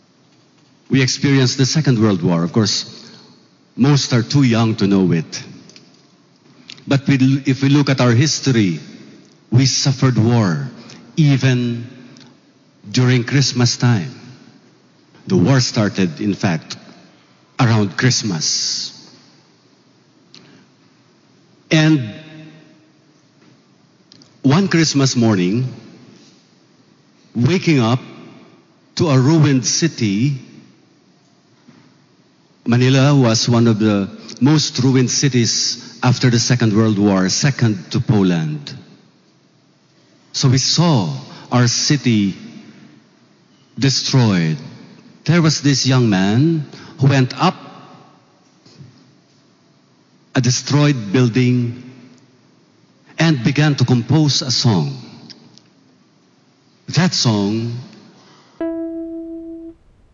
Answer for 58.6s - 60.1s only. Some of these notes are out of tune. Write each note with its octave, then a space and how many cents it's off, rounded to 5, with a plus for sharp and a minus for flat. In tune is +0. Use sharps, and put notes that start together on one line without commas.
E4 +0